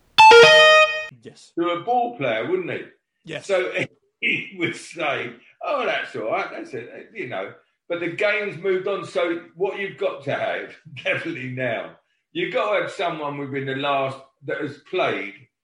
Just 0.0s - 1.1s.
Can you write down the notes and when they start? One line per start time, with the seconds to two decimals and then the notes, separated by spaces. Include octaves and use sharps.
0.20 A5
0.31 A#4
0.43 D#5